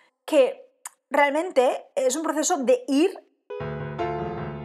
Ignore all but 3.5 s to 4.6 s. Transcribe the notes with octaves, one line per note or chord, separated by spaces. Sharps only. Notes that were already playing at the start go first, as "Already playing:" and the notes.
Already playing: G#4 B4
D2
D2
D2 F4 A4
E1
D2